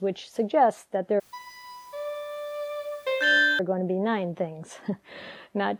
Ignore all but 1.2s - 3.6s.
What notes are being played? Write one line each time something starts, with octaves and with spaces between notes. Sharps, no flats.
B5
D5
C5
D4 G6 A6 G7